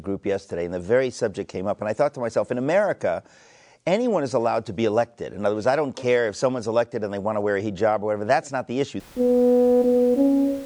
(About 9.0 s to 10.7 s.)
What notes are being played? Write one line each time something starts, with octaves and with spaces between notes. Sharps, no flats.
B3
B3
C#4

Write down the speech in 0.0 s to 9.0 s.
a group yesterday and the very subject came up and i thought to myself in america anyone is allowed to be elected. In other words, I don't care if someone's elected and they want to wear a hijab or whatever. That's not the issue.